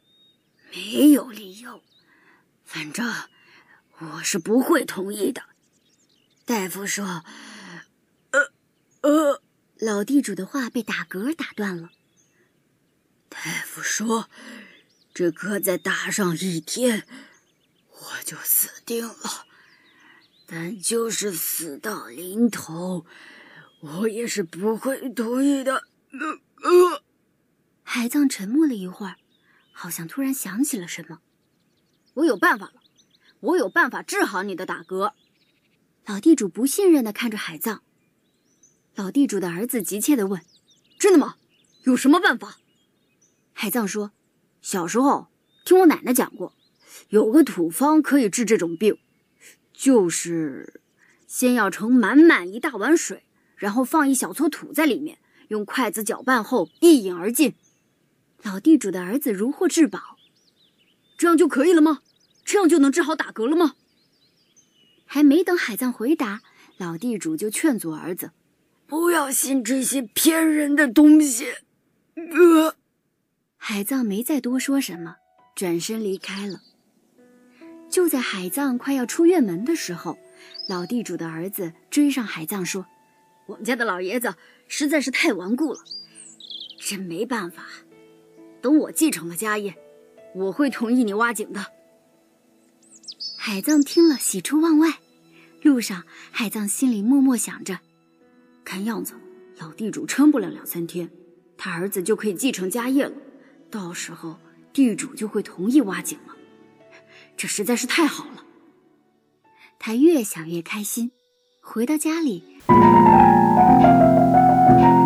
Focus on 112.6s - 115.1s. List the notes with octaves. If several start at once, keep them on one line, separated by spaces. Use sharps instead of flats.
A#2 F3 G#3 B3 B5
A#5
A#5
A5
G5
G#5
F#5
C3 F3 A#3 G5
F5
E5
F5
F#5
F#5
C3 F3 A3 F#5
A#5